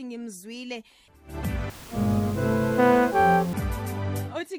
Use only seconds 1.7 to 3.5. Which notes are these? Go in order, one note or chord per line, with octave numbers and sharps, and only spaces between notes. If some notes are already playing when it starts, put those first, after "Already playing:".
G1 A#2 G#3 A#3
C3 A3 E4 B4 C5
B3
F2 F3 G4 A4 C#5 G5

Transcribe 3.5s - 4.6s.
Uthi